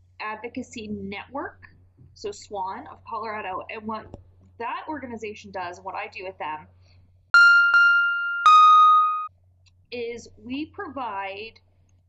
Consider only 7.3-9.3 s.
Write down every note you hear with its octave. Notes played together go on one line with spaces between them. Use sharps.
F6
F6
D#6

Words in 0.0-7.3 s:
Advocacy Network. So, SWAN of Colorado. And what that organization does, what I do with them,